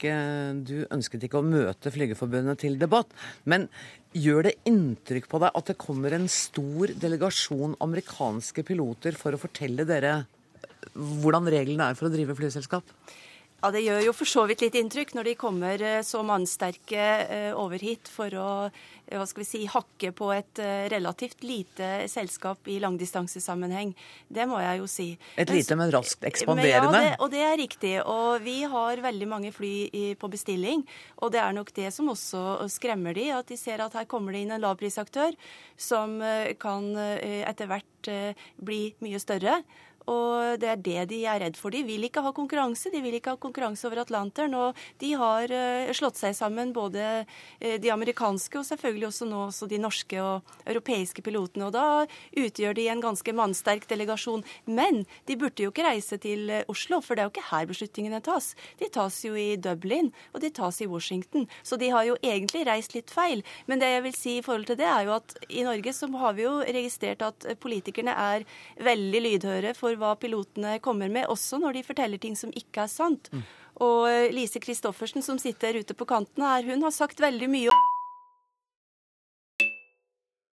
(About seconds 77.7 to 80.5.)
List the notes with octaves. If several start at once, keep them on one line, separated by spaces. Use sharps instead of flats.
B5
E7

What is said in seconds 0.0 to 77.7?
eh, Du ønsket ikke å møte Flygerforbundet til debatt, men gjør det inntrykk på deg at det kommer en stor delegasjon amerikanske piloter for å fortelle dere hvordan reglene er for å drive flyselskap? Ja, Det gjør jo for så vidt litt inntrykk når de kommer eh, så mannsterke eh, over hit for å eh, hva skal vi si, hakke på et relativt lite selskap i langdistansesammenheng. Det må jeg jo si. Et lite, men raskt Men ekspanderende. Ja, det, og det er riktig. Og vi har veldig mange fly i, på bestilling. Og det er nok det som også skremmer de, at de ser at her kommer det inn en lavprisaktør som kan etter hvert bli mye større. Og det er det de er redd for. De vil ikke ha konkurranse. De vil ikke ha konkurranse over Atlanteren. Og de har eh, slått seg sammen, både eh, de amerikanske og selvfølgelig også nå også de norske og europeiske pilotene. Og da utgjør de en ganske mannsterk delegasjon. Men de burde jo ikke reise til eh, Oslo, for det er jo ikke her beslutningene tas. De tas jo i Dublin, og de tas i Washington. Så de har jo egentlig reist litt feil. Men det jeg vil si i forhold til det, er jo at i Norge så har vi jo registrert at politikerne er veldig lydhøre for hva pilotene kommer med, også når de forteller ting som ikke er sant. Og eh, Lise Christoffersen, som sitter ute på kanten her, hun har sagt veldig mye